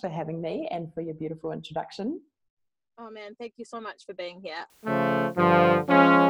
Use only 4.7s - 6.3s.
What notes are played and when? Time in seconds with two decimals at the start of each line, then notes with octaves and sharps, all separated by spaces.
4.85 C#3 F3 A3
5.37 G2 D3 F3
5.89 F3 G#3 C#4